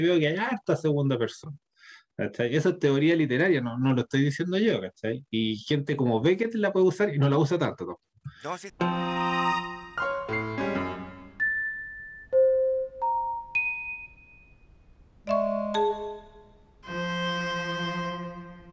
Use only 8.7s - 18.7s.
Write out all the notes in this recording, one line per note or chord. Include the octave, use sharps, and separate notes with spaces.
F3 C4 A#5 D#6
C#5 C6 F6
A2 C7
G3 G#3 C#4
F#2
A6
C5
A#5
D#7
G#3 D5 E5 C#6
G#4 A5
F3 C5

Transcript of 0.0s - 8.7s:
veo que hay harta segunda persona. ¿cachai? Esa es teoría literaria, no, no lo estoy diciendo yo, ¿cachai? Y gente como Beckett la puede usar y no la usa tanto. ¿no? No, sí,